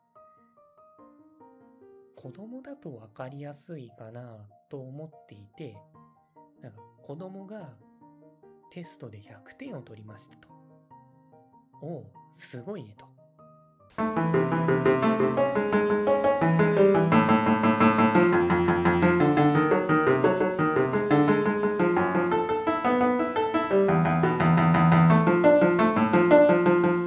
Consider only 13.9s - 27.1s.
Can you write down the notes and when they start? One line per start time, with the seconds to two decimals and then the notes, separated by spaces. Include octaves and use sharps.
13.98 A3
14.16 E3
14.34 C3
14.52 E3
14.68 C3
14.85 C3
15.02 A3
15.20 C3
15.37 C#4
15.55 G#3
15.73 G#3
15.90 G#3
16.07 C#4
16.24 C#4
16.41 E3
16.59 G#3
16.77 G3
16.95 E3
17.12 A2
17.29 A2
17.46 A2
17.63 A2
17.80 A2
17.98 A2
18.15 F3
18.33 F2
18.50 F2
18.68 F2
18.85 F2
19.02 F3
19.20 D3
19.37 D3
19.55 D#3
19.71 F#3
19.89 D#3
20.07 C3
20.24 F#3
20.40 F#3
20.59 D#3
20.76 C3
20.93 G#3
21.11 D3
21.28 G#3
21.45 G#3
21.63 G#3
21.79 F3
21.97 F#2
22.15 F3
22.31 A4
22.49 A4
22.67 E4
22.85 B3
23.01 B3
23.19 E4
23.36 A4
23.54 E4
23.71 G3
23.88 E2
24.05 E2
24.23 B2
24.40 E2
24.57 E2
24.74 E2
24.92 E2
25.10 A3
25.27 F3
25.44 D4
25.61 F3
25.79 A3
25.96 A2
26.13 F3
26.31 D4
26.49 F3
26.66 F3
26.84 F3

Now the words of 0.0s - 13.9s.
子供だと分かりやすいかなと思っていてなんか子供が テストで100点を取りましたと。おう、すごいねと。